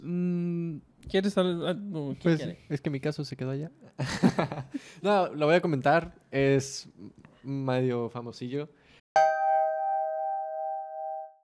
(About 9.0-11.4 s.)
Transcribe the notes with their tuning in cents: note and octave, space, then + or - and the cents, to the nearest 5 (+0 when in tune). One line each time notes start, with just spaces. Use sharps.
D#5 +30 G5 +0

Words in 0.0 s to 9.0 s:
mm, ¿Quieres hablar? no, ¿quién Pues quiere? es que mi caso se quedó allá. no, lo voy a comentar. Es medio famosillo.